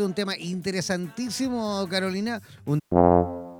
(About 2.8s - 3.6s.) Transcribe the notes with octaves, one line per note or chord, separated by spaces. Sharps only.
F2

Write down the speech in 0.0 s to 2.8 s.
un tema interesantísimo, Carolina, un